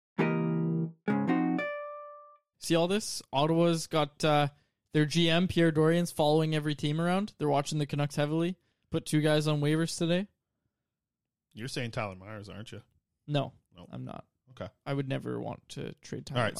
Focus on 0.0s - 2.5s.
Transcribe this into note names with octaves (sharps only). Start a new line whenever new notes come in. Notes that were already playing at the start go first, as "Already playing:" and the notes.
C#2 E3 A#3 G4 A#4 D#5
G#2 C#3 G#3
F3 C4 D#4 F#4
D5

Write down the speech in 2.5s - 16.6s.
See all this? Ottawa's got uh, their GM, Pierre Dorion's following every team around. They're watching the Canucks heavily. Put two guys on waivers today. You're saying Tyler Myers, aren't you? No, No. I'm not. Okay. I would never want to trade Tyler All right, Myers.